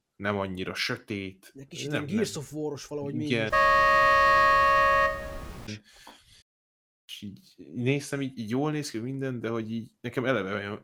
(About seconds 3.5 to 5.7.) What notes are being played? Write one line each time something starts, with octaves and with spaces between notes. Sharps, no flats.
C#5 D#5